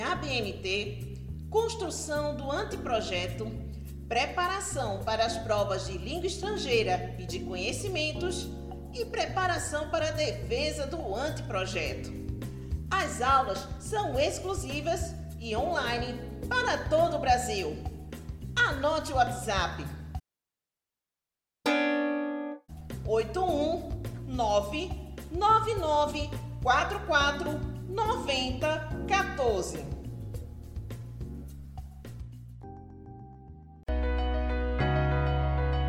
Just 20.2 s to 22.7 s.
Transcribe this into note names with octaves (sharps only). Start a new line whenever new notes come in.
B3 C#4 D4